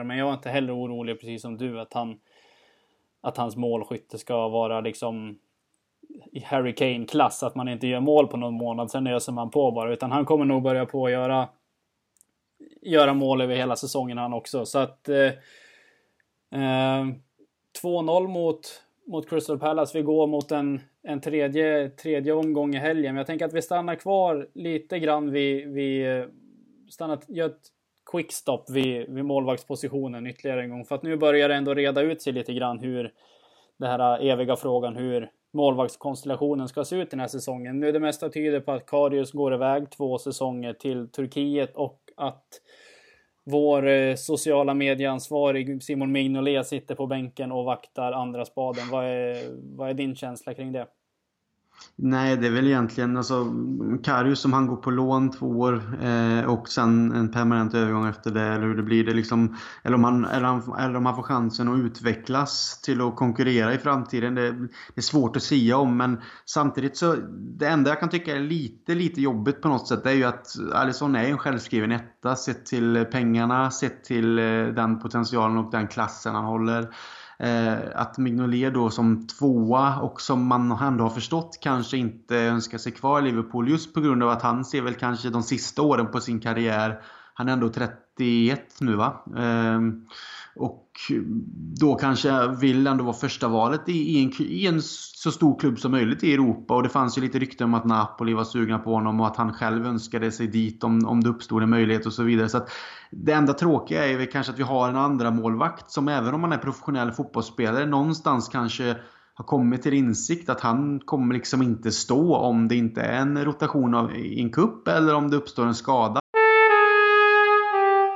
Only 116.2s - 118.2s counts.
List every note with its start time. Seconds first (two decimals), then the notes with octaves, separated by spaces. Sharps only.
116.35 A4
116.70 G#4
117.73 G4